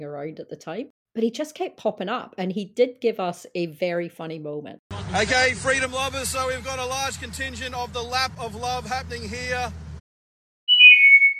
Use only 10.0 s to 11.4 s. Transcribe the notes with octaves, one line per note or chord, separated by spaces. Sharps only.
F#7
D#7
C#7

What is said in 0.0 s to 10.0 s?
around at the time, but he just kept popping up and he did give us a very funny moment. Okay, freedom lovers. So we've got a large contingent of the lap of love happening here